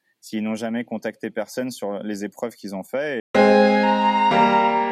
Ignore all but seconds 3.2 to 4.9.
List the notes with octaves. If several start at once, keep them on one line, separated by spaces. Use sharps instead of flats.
G#3 C4 G#5
A#5
G3 A#3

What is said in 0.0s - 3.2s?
s'ils n'ont jamais contacté personne sur les épreuves qu'ils ont fait.